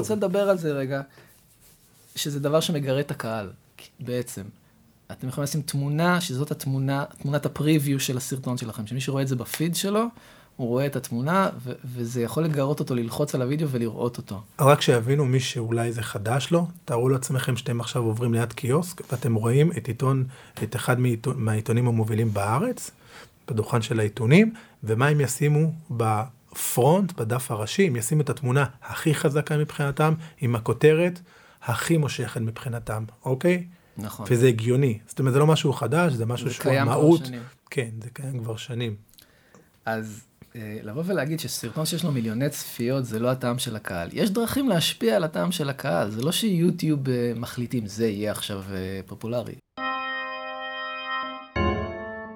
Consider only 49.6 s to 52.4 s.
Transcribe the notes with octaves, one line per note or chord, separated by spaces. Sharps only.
C4 D#5
E2 G2 G#3 F4 C#5 F#5
A3